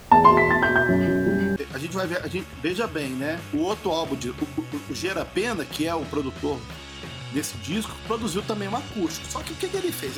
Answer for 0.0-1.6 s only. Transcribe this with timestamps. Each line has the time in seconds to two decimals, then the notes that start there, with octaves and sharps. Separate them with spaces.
0.11 E2 A5
0.25 C6
0.30 B2
0.37 B6
0.49 B2 A6
0.63 G6
0.69 B2
0.76 G6
0.88 F#2
1.07 F#2
1.26 G3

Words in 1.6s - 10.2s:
a gente vai ver, a gente, veja bem, né? O outro álbum, de, o, o, o Gera Pena, que é o produtor desse disco, produziu também um acústico. Só que o que, que ele fez?